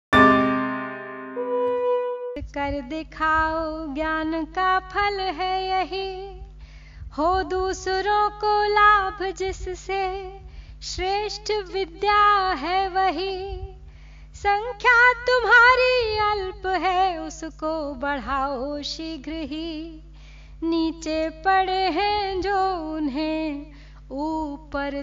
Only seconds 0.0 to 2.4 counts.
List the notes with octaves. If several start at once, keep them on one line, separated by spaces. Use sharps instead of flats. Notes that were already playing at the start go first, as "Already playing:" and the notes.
C3 G#3 D6 A6
B4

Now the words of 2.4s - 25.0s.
कर दिखाओ, ज्ञान का फल है यही। हो दूसरों को लाभ जिससे, श्रेष्ठ विद्या है वही। संख्या तुम्हारी अल्प है, उसको बढ़ाओ शीघ्र ही। नीचे पड़े हैं जो उन्हें ऊपर